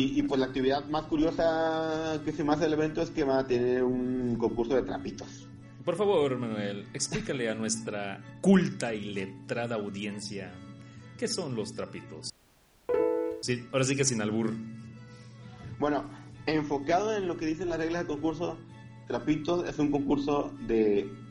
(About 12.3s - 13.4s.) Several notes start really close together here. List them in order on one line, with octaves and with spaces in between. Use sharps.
B4 A4 E4